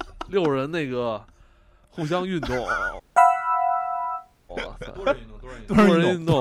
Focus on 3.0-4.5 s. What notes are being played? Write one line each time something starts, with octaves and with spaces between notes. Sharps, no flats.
F5 F#5 B5 E6